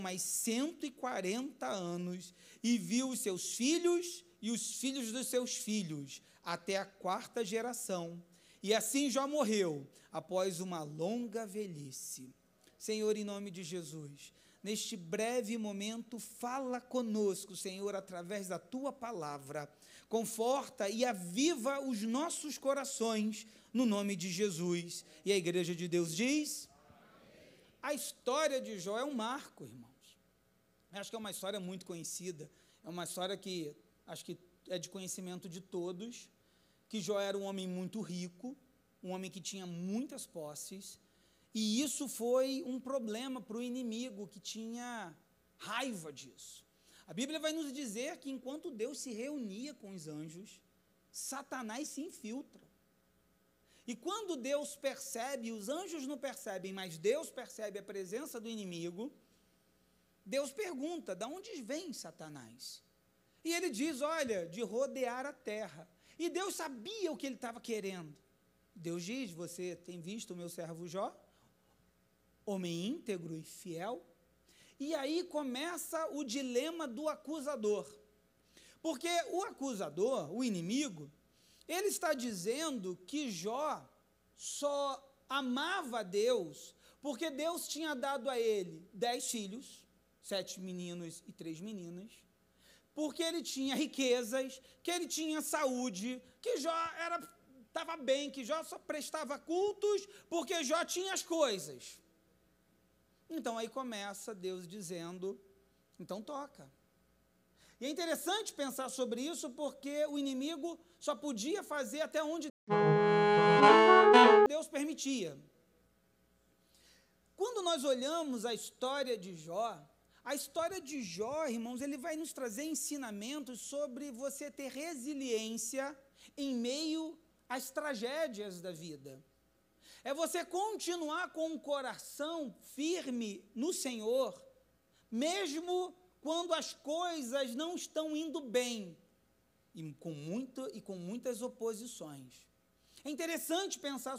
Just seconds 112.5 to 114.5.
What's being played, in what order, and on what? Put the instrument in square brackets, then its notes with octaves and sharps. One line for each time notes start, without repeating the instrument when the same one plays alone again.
[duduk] E3 [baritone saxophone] G#3
[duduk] D#3
E3
E3
E3
C#4
[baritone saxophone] G#3
[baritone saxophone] A3 [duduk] E4
[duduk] F#4
G#4
[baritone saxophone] B3 [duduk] A4
[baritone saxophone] A3 [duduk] G#4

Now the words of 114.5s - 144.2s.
Deus permitia. Quando nós olhamos a história de Jó, a história de Jó, irmãos, ele vai nos trazer ensinamentos sobre você ter resiliência em meio às tragédias da vida. É você continuar com o coração firme no Senhor, mesmo quando as coisas não estão indo bem e com, muito, e com muitas oposições. É interessante pensar